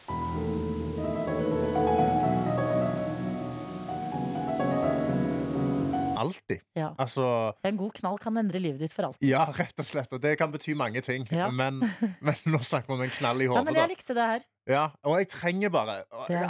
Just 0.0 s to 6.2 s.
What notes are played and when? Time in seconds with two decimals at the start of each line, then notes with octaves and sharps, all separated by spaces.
0.08 E1 B5
0.33 D#2 D#3 A3
0.57 E1
0.80 D#2 D#3 A3
0.98 D#5
1.04 E1 E5
1.15 E5
1.27 D#2 D#3 A3 C#5
1.39 B4
1.51 E1 A4
1.63 B4
1.74 D#2 D#3 A3 F#5
1.87 G#5
1.98 B1 F#5
2.22 B2 F#3 E5
2.46 B1 D#5
2.58 C#5
2.69 B2 F#3 D#5
2.81 E5
2.93 B1
3.18 B2 F#3
3.40 B1
3.64 B2 F#3
3.88 D#2 F#5
4.12 C#3 F#3 B3 G#5
4.35 D#2 F#5
4.47 E5
4.59 C#3 F#3 B3 C#5
4.71 D#5
4.83 D#2 E5
5.07 C#3 F#3 B3
5.31 D#2
5.54 C#3 F#3 B3
5.78 F#1
5.93 F#5